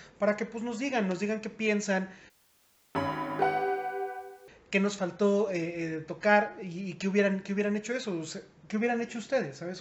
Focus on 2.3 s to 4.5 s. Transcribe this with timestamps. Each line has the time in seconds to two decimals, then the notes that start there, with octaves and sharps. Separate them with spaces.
2.95 G#1 C#4 B5
3.39 G4 B4 F#5